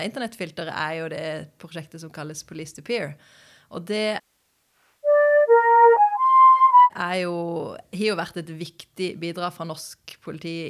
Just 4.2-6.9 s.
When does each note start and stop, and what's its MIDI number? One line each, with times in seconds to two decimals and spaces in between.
5.05 5.43 74
5.48 5.93 70
5.97 6.17 80
6.17 6.70 84
6.72 6.84 83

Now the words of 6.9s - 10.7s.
er jo, har jo vært et viktig bidrag fra norsk politi